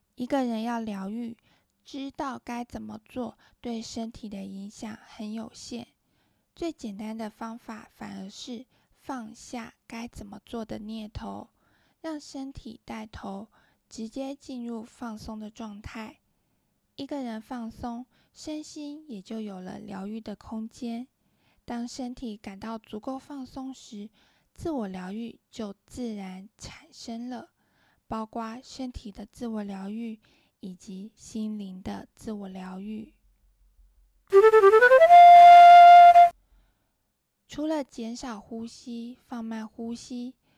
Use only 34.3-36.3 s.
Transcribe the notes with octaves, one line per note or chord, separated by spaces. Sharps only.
G4
A4
A4
G4
A4
B4
C5
E5
F5
F5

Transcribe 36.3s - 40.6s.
除了减少呼吸、放慢呼吸，